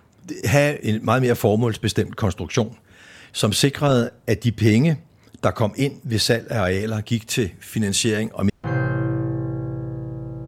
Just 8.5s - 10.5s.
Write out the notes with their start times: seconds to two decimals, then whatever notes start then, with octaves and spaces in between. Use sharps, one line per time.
8.64 A1 C3 G6 C7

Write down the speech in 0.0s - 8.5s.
Have en meget mere formålsbestemt konstruktion, som sikrede, at de penge, der kom ind ved salg af arealer, gik til finansiering